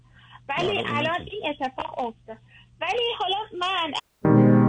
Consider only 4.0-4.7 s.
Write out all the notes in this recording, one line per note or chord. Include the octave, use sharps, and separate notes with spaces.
B2 D#3 G3 G#3 C4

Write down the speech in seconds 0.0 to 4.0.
ولی الان این اتفاق افتاد. ولی حالا من